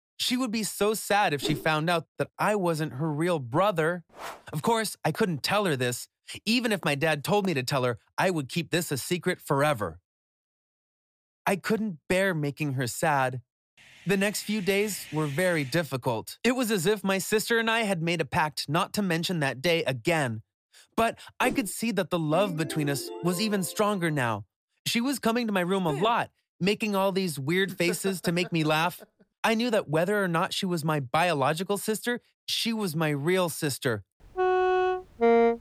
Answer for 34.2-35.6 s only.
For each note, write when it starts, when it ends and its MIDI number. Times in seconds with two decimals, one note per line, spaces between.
34.38 34.96 66
35.21 35.51 58